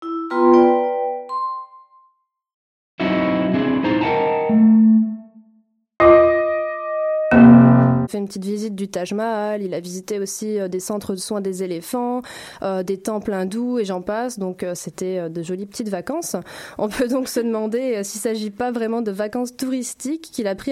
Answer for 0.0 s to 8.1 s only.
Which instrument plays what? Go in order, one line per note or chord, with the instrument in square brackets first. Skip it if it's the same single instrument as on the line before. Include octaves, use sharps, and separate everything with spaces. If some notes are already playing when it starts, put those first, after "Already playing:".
[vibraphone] E4 E6
B3 F4 B4 G5 A#5 C6
B4 D5 G5
C6
[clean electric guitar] F#3 C4 D#4 E4 F#4 E5
C4 D4 E4 G#4
D#4 E4 C5 A#5
A#4 D#5 F#5 G5 A5 A#5
A3
[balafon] F4 [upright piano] D#5 D6
[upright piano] F1 G4 [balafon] A#3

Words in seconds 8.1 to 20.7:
fait une petite visite du Taj Mahal, il a visité aussi des centres de soins des éléphants, des temples hindous et j'en passe. Donc c'était de jolies petites vacances. On peut donc se demander s'il s'agit pas vraiment de vacances touristiques qu'il a pris